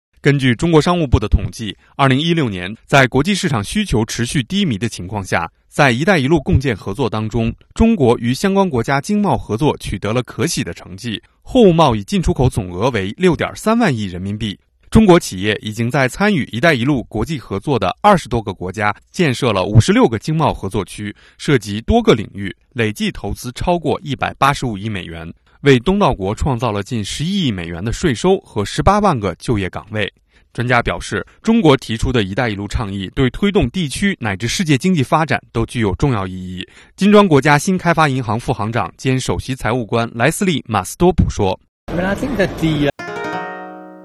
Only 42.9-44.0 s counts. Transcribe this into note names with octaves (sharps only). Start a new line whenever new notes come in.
F4
G#3
A#4
D#4
F#3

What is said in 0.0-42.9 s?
根据中国商务部的统计，二零一六年，在国际市场需求持续低迷的情况下，在“一带一路”共建合作当中，中国与相关国家经贸合作取得了可喜的成绩，货物贸易进出口总额为六点三万亿人民币。中国企业已经在参与“一带一路”国际合作的二十多个国家建设了五十六个经贸合作区，涉及多个领域，累计投资超过一百八十五亿美元，为东道国创造了近十一亿美元的税收和十八万个就业岗位。专家表示，中国提出的一带一路倡议对推动地区乃至世界经济发展都具有重要意义。金砖国家新开发银行副行长兼首席财务官莱斯利·马斯多普说。